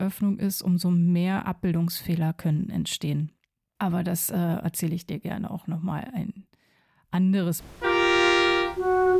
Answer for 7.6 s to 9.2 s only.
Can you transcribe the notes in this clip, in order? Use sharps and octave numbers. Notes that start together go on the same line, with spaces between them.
F4 G4 A#4
F#4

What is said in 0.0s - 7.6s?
Öffnung ist, umso mehr Abbildungsfehler können entstehen. Aber das äh, erzähle ich dir gerne auch nochmal ein anderes